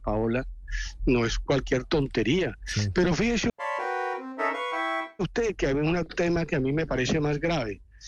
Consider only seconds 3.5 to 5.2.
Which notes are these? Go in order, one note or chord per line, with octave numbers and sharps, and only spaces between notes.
C#5 D5 F5 A5 B5 C6
F#4 A#4 B4 G5
C4
C#4 D#4 A4 A#4 E5
B4 F5 C#6
E4 E5 G5 C#6